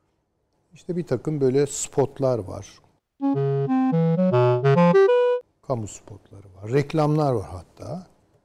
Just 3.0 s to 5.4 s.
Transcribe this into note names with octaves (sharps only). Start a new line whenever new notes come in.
C#4
C#3
C4
E3
F#3
B2
C#3
F3
G4
B4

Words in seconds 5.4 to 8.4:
Kamu spotları var. Reklamlar var hatta.